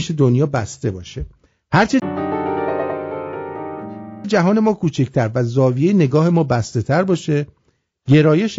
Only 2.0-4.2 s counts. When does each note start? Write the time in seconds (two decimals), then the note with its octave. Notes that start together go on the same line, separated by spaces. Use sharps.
2.02 F#2 D3 F#3 D4 F#4
2.17 D#4 G4
2.32 F#4 A4
2.46 G4 A#4
2.57 A#4 D5
2.68 C5 D#5
2.79 C5 D#5
2.89 C5 D#5
3.11 A4 C5
3.33 G4 A#4
3.56 D#4 G4
3.77 A2 G3